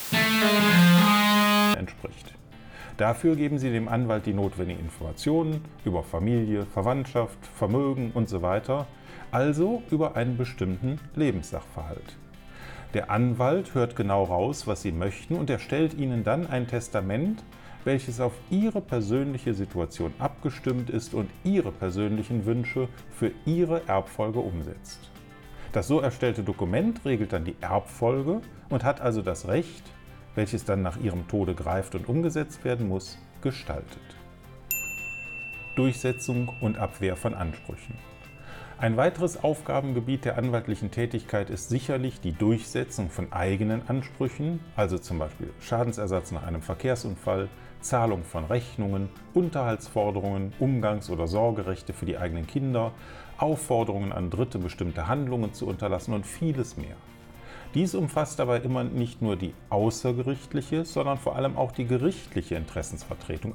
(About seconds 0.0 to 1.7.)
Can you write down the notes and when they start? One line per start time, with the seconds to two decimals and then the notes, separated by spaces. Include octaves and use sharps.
0.13 A3
0.41 G#3
0.60 G#3
0.69 F3
0.97 G#3